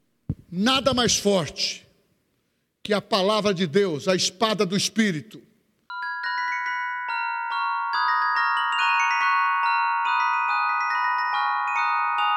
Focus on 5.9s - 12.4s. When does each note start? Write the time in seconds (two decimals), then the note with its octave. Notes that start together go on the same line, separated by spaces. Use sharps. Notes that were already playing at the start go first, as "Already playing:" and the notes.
Already playing: B5 F6
6.03 G#6
6.23 B5 F#6 A#6
6.38 B6
6.48 B6
6.52 C#7
6.66 B5 F#6 B6
7.09 A#5 F6
7.50 A#5 C#6 F6
7.93 B5 D#6 F#6 G#6
8.08 A#6
8.22 G#6
8.35 A#5 C#6 F6 A#6
8.57 F#7
8.72 F7
8.78 A#5 C#6 F#6 D#7
8.89 D#7
9.00 C#7
9.11 B6
9.21 A#5 C#6 F#6 B6
9.63 A#5 F6
10.05 B5 D#6 F#6 D#7
10.20 B6
10.34 D#7
10.48 G#5 D#6 F#6 D#7
10.69 B6
10.81 B6
10.90 B5 F#6 A#6
11.04 A#6
11.18 A#6
11.33 G#5 C#6 F6
11.68 D#7
11.75 A#5 D#6 F#6 C#7
12.18 G#5 D#6 F#6 F7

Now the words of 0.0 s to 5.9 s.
nada mais forte que a palavra de Deus, a espada do Espírito.